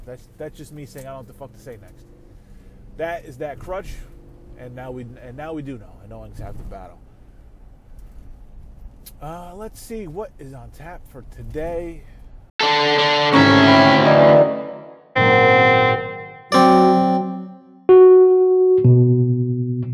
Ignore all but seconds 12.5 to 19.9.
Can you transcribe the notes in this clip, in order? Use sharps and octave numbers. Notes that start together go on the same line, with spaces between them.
D4 A4
D3 D4
G#1 D2 A2 C3 C#4 E5 A#5 C#6
G5 B5 F6
F#2 D3 E3 D5 D#5 A#5
G#1 A#2 F#3 C4
F#3 C4 D5
F#4
B2